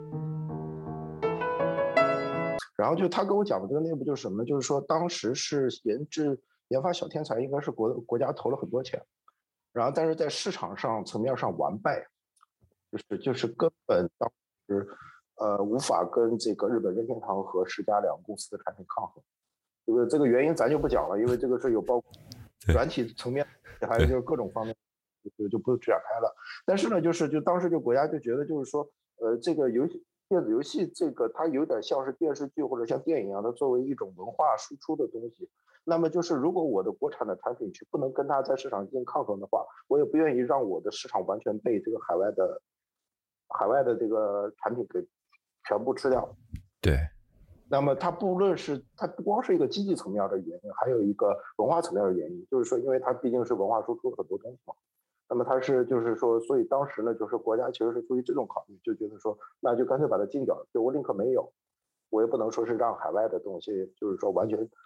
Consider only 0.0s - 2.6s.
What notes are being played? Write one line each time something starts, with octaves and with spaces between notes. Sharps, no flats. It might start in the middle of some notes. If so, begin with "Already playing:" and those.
Already playing: D#3 A4
D#3
D#2
D#2
E3 A4
B4
E3 C#5
C#5
C#3 E5
E3